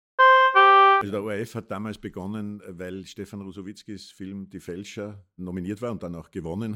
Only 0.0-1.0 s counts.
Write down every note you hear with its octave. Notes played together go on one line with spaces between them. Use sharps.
C5
G4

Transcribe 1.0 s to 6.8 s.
Also der ORF hat damals begonnen, weil Stefan Rusowitzkis Film Die Fälscher nominiert war und dann auch gewonnen